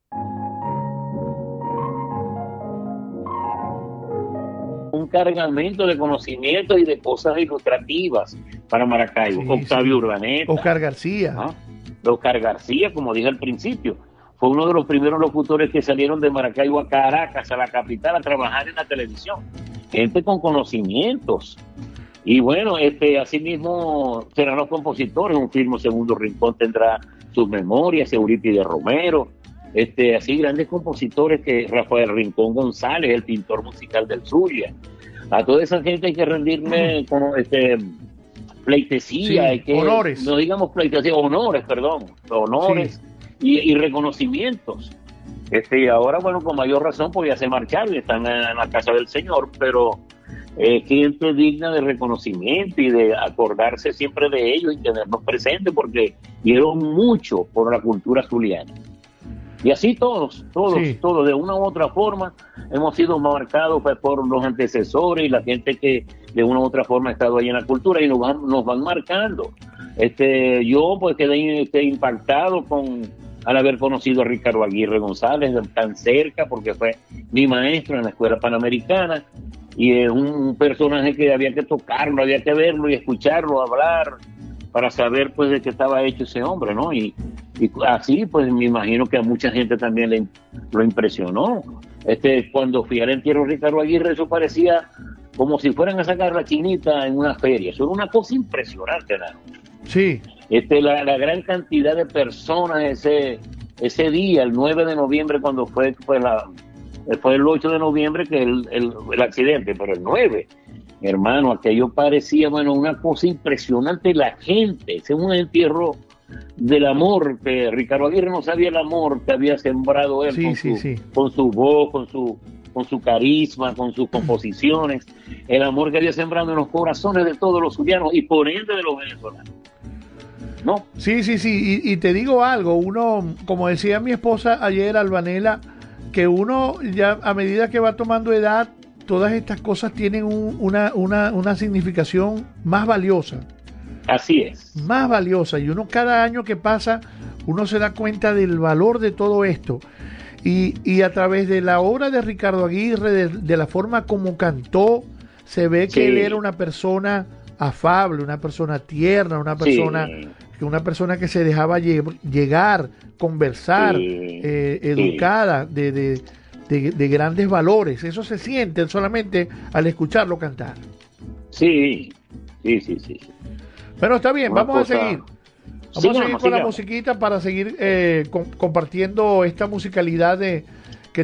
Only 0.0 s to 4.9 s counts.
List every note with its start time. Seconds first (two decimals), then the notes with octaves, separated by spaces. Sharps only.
0.12 G#2 F3 C4 G#5
0.37 G#5
0.62 C#2 C#3 G#3 C#4 A#5
1.11 D#2 C#3 F#3 C#4
1.61 C#2 C3 D#3 A#3 C#4 A#5
1.78 C6
1.94 A#5
2.10 G#2 D#3 F#3 G#5
2.36 F5
2.60 C3 D#3 G#3 D#5
2.85 F5
3.10 F#2 F3 C4
3.26 C6
3.34 A#5
3.43 G#5
3.52 F#5
3.60 C2 A#2 F#3 A#3 F5
4.02 A#4
4.10 G#2 F3 G#3 C4 G#4
4.35 D#5
4.59 C2 C3 D#3 F#3 C4 D#5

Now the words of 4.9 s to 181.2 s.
un cargamento de conocimientos y de cosas ilustrativas para Maracaibo. Octavio Urbaneta. Oscar García. Oscar García, como dije al principio, fue uno de los primeros locutores que salieron de Maracaibo a Caracas, a la capital, a trabajar en la televisión. Gente con conocimientos y bueno, este, asimismo serán los compositores, un filmo Segundo Rincón tendrá sus memorias, de Romero, este, así grandes compositores que Rafael Rincón González, el pintor musical del Zulia. A toda esa gente hay que rendirme con este pleitesía, que, honores. no digamos pleitesía, honores, perdón, honores y, reconocimientos. Este, y ahora, bueno, con mayor razón, pues ya se marcharon y están en la casa del Señor, pero eh, gente digna de reconocimiento y de acordarse siempre de ellos y tenerlos presentes porque dieron mucho por la cultura zuliana. Y así todos, todos, todos, de una u otra forma, hemos sido marcados pues, por los antecesores y la gente que de una u otra forma ha estado ahí en la cultura y nos van, nos van marcando. Este, yo pues quedé, quedé impactado con al haber conocido a Ricardo Aguirre González tan cerca porque fue mi maestro en la escuela panamericana y es un personaje que había que tocarlo, había que verlo y escucharlo, hablar, para saber pues de qué estaba hecho ese hombre, ¿no? Y, así pues me imagino que a mucha gente también le, lo impresionó. Este, cuando fui al entierro Ricardo Aguirre, eso parecía como si fueran a sacar la chinita en una feria. Eso era una cosa impresionante, ¿no? Sí. Este, la, la gran cantidad de personas ese, ese día, el 9 de noviembre, cuando fue pues, la, fue el 8 de noviembre que el, el, accidente, pero el 9, hermano, aquello parecía, bueno, una cosa impresionante, la gente, ese es un entierro del amor, que Ricardo Aguirre no sabía el amor que había sembrado él con, su, con su voz, con su con su carisma, con sus composiciones, el amor que había sembrado en los corazones de todos los zulianos y por ende de los venezolanos. ¿No? Sí, sí, sí, y, y, te digo algo, uno, como decía mi esposa ayer, Albanela, que uno ya a medida que va tomando edad, todas estas cosas tienen una, una, una significación más valiosa. Así es. Más valiosa. Y uno cada año que pasa, uno se da cuenta del valor de todo esto. Y, y a través de la obra de Ricardo Aguirre, de, la forma como cantó, se ve que él era una persona afable, una persona tierna, una persona, que una persona que se dejaba llegar, conversar, eh, educada, de, de, de, grandes valores. Eso se siente solamente al escucharlo cantar. Sí, sí, sí, sí. Pero está bien, vamos a seguir. Vamos a seguir con la musiquita para seguir eh, compartiendo esta musicalidad de, que